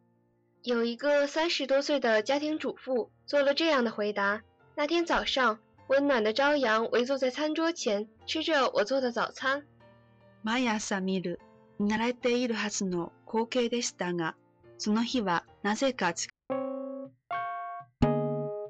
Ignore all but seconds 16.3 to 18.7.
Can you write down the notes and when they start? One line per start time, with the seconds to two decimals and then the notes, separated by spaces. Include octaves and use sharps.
16.50 C4 C#5
17.31 F5 C#6 G6
18.02 D3 A#3 B3 G#4 D#5